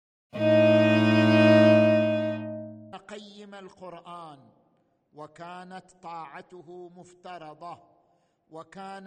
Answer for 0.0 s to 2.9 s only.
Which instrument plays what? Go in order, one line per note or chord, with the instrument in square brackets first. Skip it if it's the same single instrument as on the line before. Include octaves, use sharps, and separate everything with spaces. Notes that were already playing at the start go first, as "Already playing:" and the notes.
[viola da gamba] A2 D#4 D#5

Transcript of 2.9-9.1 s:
قيم القرآن وكانت طاعته مفترضة وكان